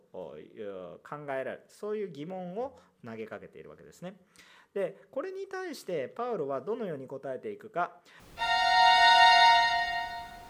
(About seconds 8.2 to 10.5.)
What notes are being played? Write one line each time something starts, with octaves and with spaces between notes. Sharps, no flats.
F5 F#5 A#5